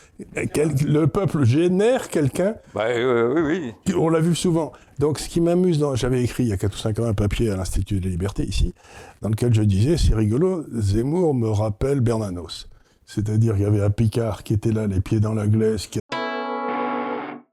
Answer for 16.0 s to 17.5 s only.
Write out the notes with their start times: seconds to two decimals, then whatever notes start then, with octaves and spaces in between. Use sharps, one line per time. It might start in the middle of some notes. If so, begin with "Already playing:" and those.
16.12 B3 C#4 E4 A4
16.69 B2 D3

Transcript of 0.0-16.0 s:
le peuple génère quelqu'un. Bah, euh, oui, oui. On l'a vu souvent. Donc, ce qui m'amuse, j'avais écrit il y a 4 ou 5 ans un papier à l'Institut des libertés ici, dans lequel je disais, c'est rigolo, Zemmour me rappelle Bernanos. C'est-à-dire qu'il y avait un Picard qui était là, les pieds dans la glace, qui